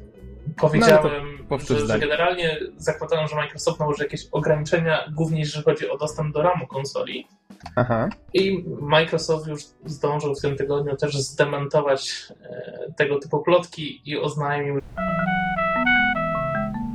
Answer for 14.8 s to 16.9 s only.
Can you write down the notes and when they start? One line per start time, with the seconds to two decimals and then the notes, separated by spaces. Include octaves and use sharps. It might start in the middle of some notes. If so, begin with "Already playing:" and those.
14.98 F#3 E5
15.08 E3
15.19 F#3
15.26 F#5
15.57 E5
15.76 B3
15.86 F#5
15.96 G#3
16.15 E3 E5
16.35 C#3
16.55 G#3
16.74 A#3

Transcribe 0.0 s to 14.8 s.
powiedziałem, no, że, że, generalnie zakładają, że Microsoft nałoży jakieś ograniczenia, głównie jeżeli chodzi o dostęp do RAMu konsoli. Aha. I Microsoft już zdążył w tym tygodniu też zdementować e, tego typu plotki i oznajmił,